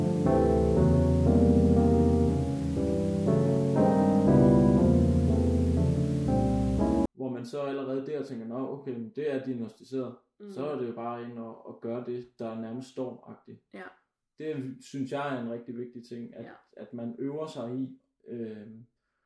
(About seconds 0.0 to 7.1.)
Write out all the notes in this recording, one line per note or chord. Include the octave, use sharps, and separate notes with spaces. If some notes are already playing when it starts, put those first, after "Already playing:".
Already playing: G2 D3 F3 A3
D2 C3 E3 A3 C4
E2 C#3 F#3
E2 C3 D#3 G3 A#3
E2 C3 D#3 F#3 A#3
D#2 C#3 E3 G#3 C#4
G2 E3 G3
C#3 F#3 A3
G2 D#3 G#3 C4 D#4
C#2 B2 G3 B3 E4
E2 C#3 F3 A#3
E2 C3 E3 A3 C4
C#3 F3 A3 D4
C2 A#2 G3 C4
D#2 D#3 G#3 C#4 E4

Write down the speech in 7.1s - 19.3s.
hvor man så allerede der tænker, nå okay, men det er diagnostiseret, Mm. så er det jo bare ind og, og gøre det, der nærmest står. Ja. Det synes jeg er en rigtig vigtig ting, at, Ja. at man øver sig i øh,